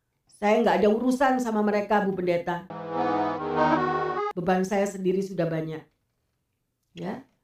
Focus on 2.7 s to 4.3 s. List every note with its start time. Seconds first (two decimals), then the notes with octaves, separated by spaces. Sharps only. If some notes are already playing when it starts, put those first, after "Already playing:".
Already playing: G#2 E3
2.96 B3
3.35 E2 D#3
3.56 D#4
3.70 E4
3.76 F#4
4.15 G#4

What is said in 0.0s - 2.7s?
Saya nggak ada urusan sama mereka, Bu Pendeta.